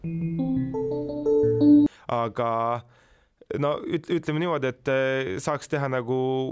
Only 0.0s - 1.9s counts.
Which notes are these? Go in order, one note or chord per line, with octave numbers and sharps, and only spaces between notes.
E3
E3
C4
C3
A4
D4
D4
A4
A#2
D4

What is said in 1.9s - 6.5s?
aga äh, no üt-, ütleme niimoodi, et eh, saaks teha nagu